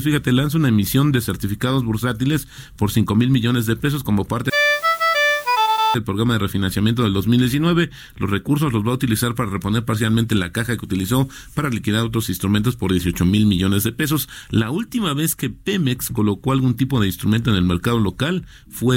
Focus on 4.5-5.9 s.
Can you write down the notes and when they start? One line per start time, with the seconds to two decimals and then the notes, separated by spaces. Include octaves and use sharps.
4.53 D5
4.84 E5
5.01 E5
5.15 D5
5.47 B4
5.57 A4
5.67 A4
5.78 A4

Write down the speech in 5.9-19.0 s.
del programa de refinanciamiento del 2019. Los recursos los va a utilizar para reponer parcialmente la caja que utilizó para liquidar otros instrumentos por 18 mil millones de pesos. La última vez que Pemex colocó algún tipo de instrumento en el mercado local fue